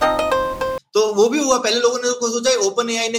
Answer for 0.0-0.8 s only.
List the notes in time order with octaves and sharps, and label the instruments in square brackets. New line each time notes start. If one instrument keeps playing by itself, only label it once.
[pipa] F3 C4 D#4 D#5
D#5
C5
C5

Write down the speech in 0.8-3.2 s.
तो वो भी हुआ पहले लोगों ने तो सोचा ओपन एआई ने